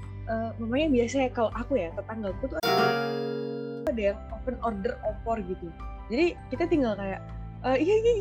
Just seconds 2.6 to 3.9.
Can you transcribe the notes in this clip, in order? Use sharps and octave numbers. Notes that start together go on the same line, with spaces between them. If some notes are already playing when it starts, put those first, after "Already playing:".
C3 F#3 A#4 F5
C#3 A#3 G#4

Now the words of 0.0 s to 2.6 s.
eh mamanya biasa ya kalau aku ya tetanggaku tuh